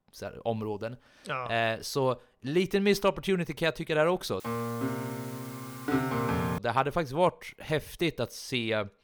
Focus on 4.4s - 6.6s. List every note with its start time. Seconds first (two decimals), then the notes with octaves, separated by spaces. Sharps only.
4.45 A#2
4.81 C3
5.88 D3
5.92 C3
6.11 A#2
6.29 F2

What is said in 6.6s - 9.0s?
Det hade faktiskt varit häftigt att se,